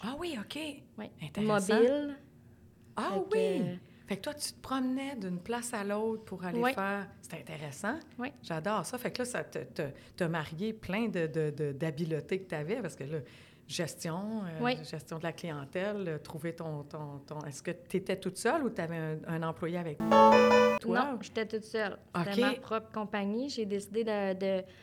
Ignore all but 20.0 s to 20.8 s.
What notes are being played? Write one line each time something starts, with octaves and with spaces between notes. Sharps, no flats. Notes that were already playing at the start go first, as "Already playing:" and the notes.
Already playing: A2 E3 A3
A4 C#5
B4 D5
B4 D5